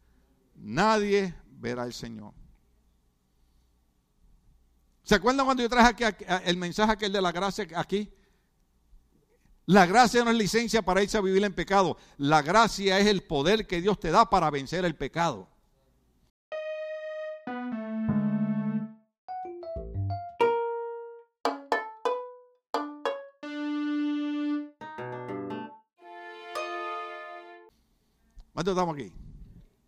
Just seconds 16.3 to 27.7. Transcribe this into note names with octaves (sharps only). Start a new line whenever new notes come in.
D#5
B3
A3
D3 G#3
F#5
F4
E5
A1
G2
F5
A#4
C#4
A4
B4
D4
C#5
D4
D#4
B2
D4
G2
A3
F4 A4
D#5